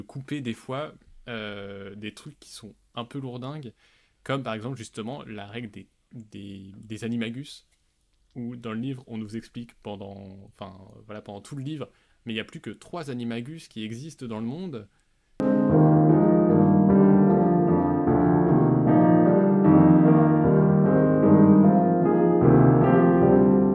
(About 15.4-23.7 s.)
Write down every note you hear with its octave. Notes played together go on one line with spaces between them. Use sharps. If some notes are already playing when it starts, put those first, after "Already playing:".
Already playing: D3 G#3 C4
D#2 D#3 A#3 F4
F3 G#3 D#4
G2 D#3 A#3
D#2 D3 G3
D3 F3 A#3
F2 D3 F3
D2 D3 F3
C3 D#3 A#3
A#2 F3 A#3 D#4
D3 G3 D4
F2 D#3 A#3 D#4
D#3 A#3 F4 A#4
D#2 D#3 G3
G#2 D#3 G#3 C4
G2 D#3 G#3 D#4
F3 C4 F4 A#4
F3 A#3 D#4 G#4
D2 C3 D#3 A#3
F3 C4 G4
D2 D3 G3 C4